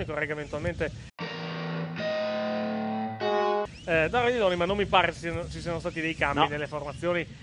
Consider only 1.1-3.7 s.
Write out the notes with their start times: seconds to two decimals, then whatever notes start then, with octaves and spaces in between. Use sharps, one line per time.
1.20 E2 A#4
1.98 A2 D#5
3.21 G#3 F#4